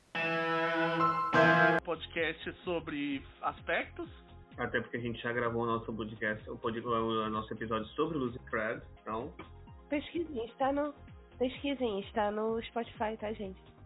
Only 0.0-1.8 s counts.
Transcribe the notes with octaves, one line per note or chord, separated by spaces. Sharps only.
E3
C6 E6
E3 F3 A#4 E5 C6 G6 G#6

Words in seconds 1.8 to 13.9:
podcast sobre aspectos. Até porque a gente já gravou o nosso podcast, o, pod, o nosso episódio sobre Luz Fred, então. Pesquisem, está no. Pesquisem, está no Spotify, tá, gente?